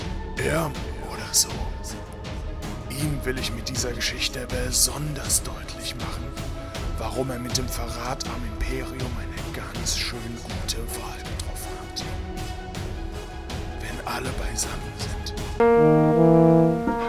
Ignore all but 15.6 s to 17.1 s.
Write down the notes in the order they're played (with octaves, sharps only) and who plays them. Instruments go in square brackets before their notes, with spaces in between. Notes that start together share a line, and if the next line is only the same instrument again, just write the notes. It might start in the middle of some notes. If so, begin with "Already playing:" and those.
Already playing: [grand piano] A#3 A#4
[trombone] D#3
E3
[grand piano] A#3 A#4